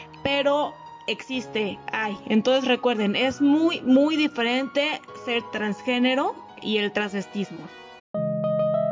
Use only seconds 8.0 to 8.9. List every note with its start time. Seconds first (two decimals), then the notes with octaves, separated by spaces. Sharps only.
8.14 C#3 E3 G#3 D#5
8.44 D#5
8.59 D#5
8.74 E5